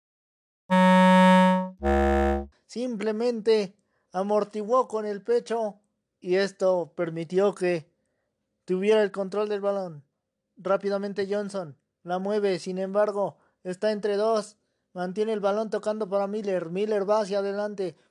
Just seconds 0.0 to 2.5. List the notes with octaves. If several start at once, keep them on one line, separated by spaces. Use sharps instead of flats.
F#3
C#2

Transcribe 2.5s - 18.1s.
Simplemente amortiguó con el pecho y esto permitió que tuviera el control del balón. Rápidamente Johnson la mueve, sin embargo, está entre dos. Mantiene el balón tocando para Miller. Miller va hacia adelante.